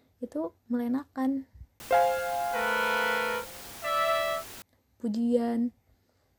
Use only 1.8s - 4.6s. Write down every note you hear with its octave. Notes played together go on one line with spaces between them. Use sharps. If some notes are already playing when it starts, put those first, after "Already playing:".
C5 F5 G#5
A3 A#4 B4
D5 E5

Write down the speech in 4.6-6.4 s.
pujian.